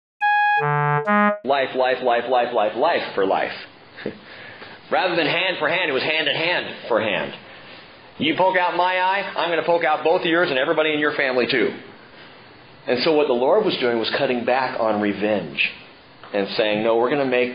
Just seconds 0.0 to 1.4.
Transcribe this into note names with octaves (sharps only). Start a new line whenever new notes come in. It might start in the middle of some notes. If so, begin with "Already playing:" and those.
G#5
D3
G#3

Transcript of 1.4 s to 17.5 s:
life, life, life, life, life, life for life. Rather than hand for hand, it was hand in hand for hand. You poke out my eye, I'm going to poke out both of yours and everybody in your family too. And so what the Lord was doing was cutting back on revenge and saying, no, we're going to make